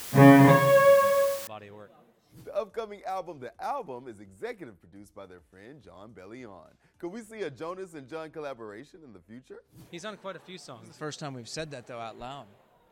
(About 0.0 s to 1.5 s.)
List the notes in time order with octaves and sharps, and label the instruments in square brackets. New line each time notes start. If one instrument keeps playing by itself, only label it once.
[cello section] C#3
C#5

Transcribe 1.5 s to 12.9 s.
body of work. The upcoming album, The Album, is executive produced by their friend Jon Bellion. Could we see a Jonas and Jon collaboration in the future? He's on quite a few songs. It's the first time we've said that, though, out loud.